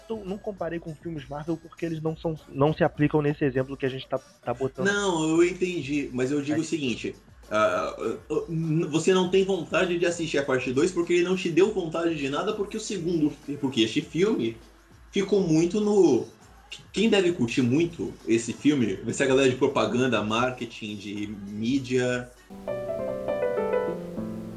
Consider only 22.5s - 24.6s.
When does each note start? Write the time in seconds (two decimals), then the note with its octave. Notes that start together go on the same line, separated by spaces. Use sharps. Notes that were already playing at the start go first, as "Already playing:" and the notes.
Already playing: C2 G3 B3
22.68 B2 D5
22.88 E5
22.98 C2 C5
23.08 D5
23.28 B3 D5
23.42 B4
23.57 G3 A4
23.73 B4
23.88 F3
24.17 A2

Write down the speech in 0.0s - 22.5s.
não comparei com filmes Marvel porque eles não, são, não se aplicam nesse exemplo que a gente tá, tá botando. Não, eu entendi, mas eu digo o seguinte. n- você não tem vontade de assistir a parte 2 porque ele não te deu vontade de nada, porque o segundo. Porque este filme ficou muito no. Quem deve curtir muito esse filme vai ser a galera de propaganda, marketing, de mídia